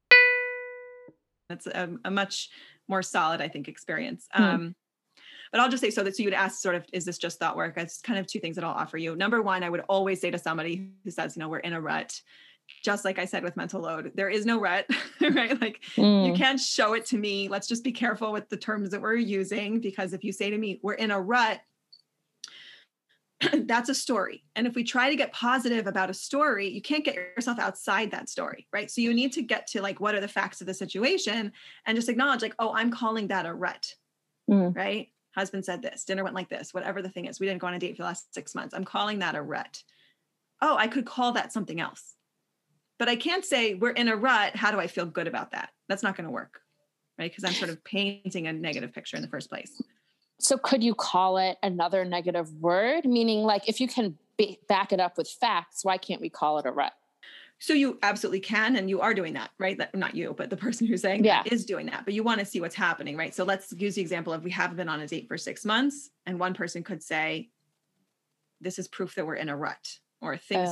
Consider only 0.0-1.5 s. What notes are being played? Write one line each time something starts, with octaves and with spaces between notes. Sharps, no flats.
B4